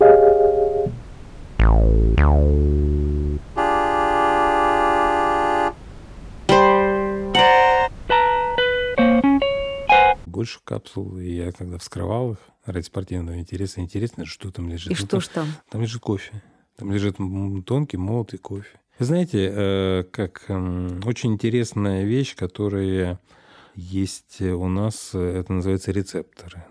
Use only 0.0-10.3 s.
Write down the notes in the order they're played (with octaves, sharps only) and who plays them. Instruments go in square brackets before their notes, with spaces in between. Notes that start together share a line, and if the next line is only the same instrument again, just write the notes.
[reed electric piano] G4 G#4 C#5 D#5 F5
[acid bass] A1
D2
[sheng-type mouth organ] D4 F4 G4 G#4
[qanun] G3 C5
[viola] C5 A#5 [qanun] D5 F#5
[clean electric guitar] B4 A5 A#5
B4
A#3 C5 C#5
C#4
C#5
B4 C5 F#5 G#5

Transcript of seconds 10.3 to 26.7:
больших капсул. И я когда вскрывал их ради спортивного интереса, интересно, что там лежит. И ну, что ж там? Там лежит кофе. Там лежит тонкий молотый кофе. Вы знаете, э, как очень интересная вещь, которая есть у нас, это называется рецепторы.